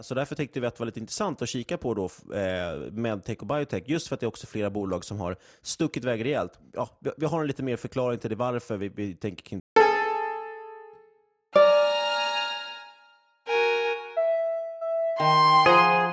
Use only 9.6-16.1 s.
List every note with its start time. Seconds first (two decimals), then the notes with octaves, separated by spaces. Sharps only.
9.76 G#4 A4
11.56 D5 G#5 A#5 F6
13.46 F#4 A#4 G#5
14.16 E5
14.81 E5
15.20 D#3 G5 C6
15.66 F3 G#4 C5 F#5 A#5